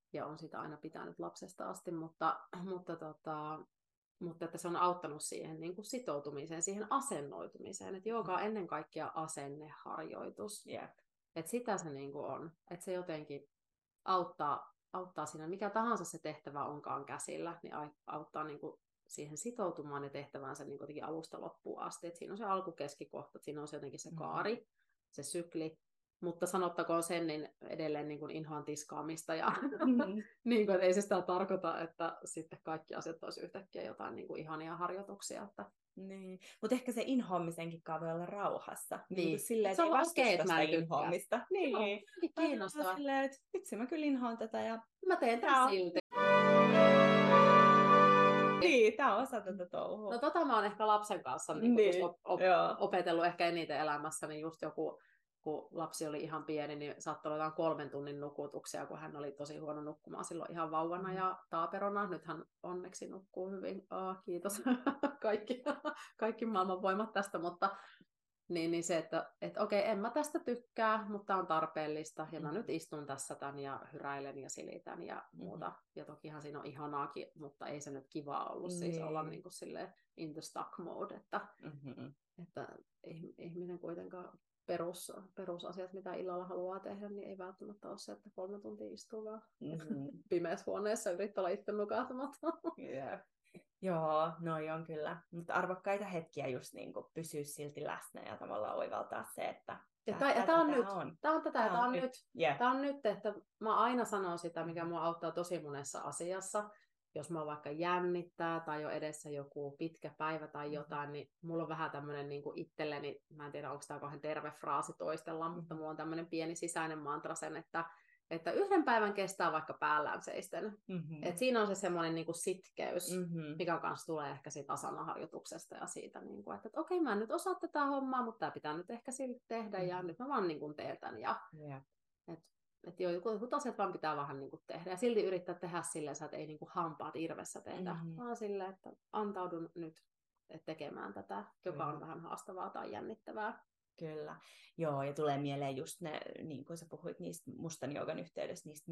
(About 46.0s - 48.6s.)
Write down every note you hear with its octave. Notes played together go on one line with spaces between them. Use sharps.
D3 G3 A#3 D4 B4 D5
C#5 E5
B4 D5
B4 D5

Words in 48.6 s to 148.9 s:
Niin, tää on osa tätä touhua. No tota mä oon ehkä lapsen kanssa niin, niin. Op- op- opetellut ehkä eniten elämässä, niin just joku kun lapsi oli ihan pieni, niin saattoi olla kolmen tunnin nukutuksia, kun hän oli tosi huono nukkumaan silloin ihan vauvana mm. ja taaperona. Nyt hän onneksi nukkuu hyvin. Oh, kiitos kaikki, kaikki maailman voimat tästä, mutta niin, niin se, että et, okei, en mä tästä tykkää, mutta on tarpeellista, ja mä nyt istun tässä tämän ja hyräilen ja silitän ja muuta. Mm. Ja tokihan siinä on ihanaakin, mutta ei se nyt kiva ollut niin. siis olla niin kuin silleen in the stuck mode, että, mm-hmm. että ihminen kuitenkaan perus, perusasiat, mitä illalla haluaa tehdä, niin ei välttämättä ole se, että kolme tuntia istuu vaan mm-hmm. pimeässä huoneessa yrittää olla itse nukahtamatta. yeah. Joo, noi on kyllä. Mutta arvokkaita hetkiä just niin kuin pysyä silti läsnä ja tavallaan oivaltaa se, että ja tämä on nyt. On. Tämä on tätä tämä on, on nyt. Yeah. Tämä on nyt, että mä aina sanon sitä, mikä mua auttaa tosi monessa asiassa. Jos mä vaikka jännittää tai jo edessä joku pitkä päivä tai mm-hmm. jotain, niin mulla on vähän tämmöinen niin itselleni, mä en tiedä onko tämä kauhean terve fraasi toistella, mutta mm-hmm. mulla on tämmöinen pieni sisäinen mantra sen, että että yhden päivän kestää vaikka päällään seisten. Mm-hmm. Et siinä on se semmoinen niinku sitkeys, mm-hmm. mikä kanssa tulee ehkä siitä asanaharjoituksesta ja siitä, niinku, että, että okei, mä en nyt osaa tätä hommaa, mutta tämä pitää nyt ehkä silti tehdä mm-hmm. ja nyt mä vaan niinku teen tämän. Ja, yeah. et, että jotkut asiat vaan pitää vähän niinku tehdä ja silti yrittää tehdä silleen, että ei niinku hampaat irvessä tehdä, mm-hmm. vaan silleen, että antaudun nyt tekemään tätä, joka mm-hmm. on vähän haastavaa tai jännittävää. Kyllä, joo, ja tulee mieleen just ne, niin kuin sä puhuit niistä mustan joogan yhteydessä, niistä